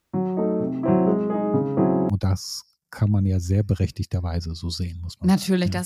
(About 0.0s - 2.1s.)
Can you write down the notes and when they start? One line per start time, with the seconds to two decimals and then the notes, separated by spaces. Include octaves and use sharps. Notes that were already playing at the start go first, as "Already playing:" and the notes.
0.14 F#3
0.37 A3 D#4
0.60 C3
0.83 F#3 C4 E4
1.07 G#3
1.30 D#4 G#4
1.54 C#3
1.77 F#3 C4 E4 G#4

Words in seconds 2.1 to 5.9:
Und das kann man ja sehr berechtigterweise so sehen, muss man Natürlich, sagen.